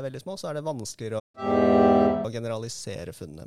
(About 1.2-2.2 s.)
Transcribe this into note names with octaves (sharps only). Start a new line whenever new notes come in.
E2 G#2 G4 E5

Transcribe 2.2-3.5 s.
å generalisere funnene